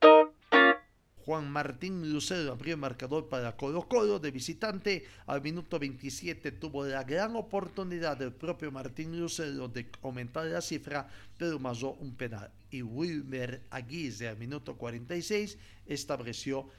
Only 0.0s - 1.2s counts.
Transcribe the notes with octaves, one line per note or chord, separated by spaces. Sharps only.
D#4 A#4 D#5
A#3 C#4 F4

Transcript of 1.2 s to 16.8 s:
Juan Martín Lucero abrió el marcador para Colo Colo de visitante. Al minuto 27 tuvo la gran oportunidad del propio Martín Lucero de aumentar la cifra, pero masó un penal. Y Wilmer Aguirre al minuto 46 estableció